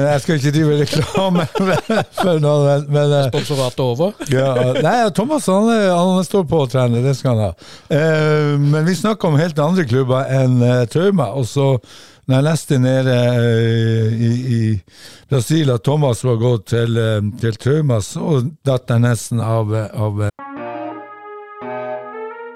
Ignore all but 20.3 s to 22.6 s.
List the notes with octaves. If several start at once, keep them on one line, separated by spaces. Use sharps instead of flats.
C#4
A#2 D4
D#4
G#4
B2
A4
A#4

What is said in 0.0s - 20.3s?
Jeg skal ikke drive reklame for noe, men, eh, over. ja, Nei, Thomas han, er- han står på å trene, det skal han ha. Eh, men vi snakker om helt andre klubber enn eh, Trauma. Og så når jeg leste nede eh, i, i Brasil at Thomas var gått til, eh, til trauma, så datt jeg nesten av, av